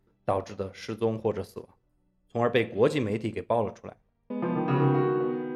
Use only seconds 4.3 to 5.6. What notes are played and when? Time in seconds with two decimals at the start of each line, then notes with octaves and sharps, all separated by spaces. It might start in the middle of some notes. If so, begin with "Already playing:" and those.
Already playing: G#3 B3
4.42 F3 B3
4.55 D#3
4.68 C#3 F#4
4.80 D#3
4.94 F#4
5.20 B3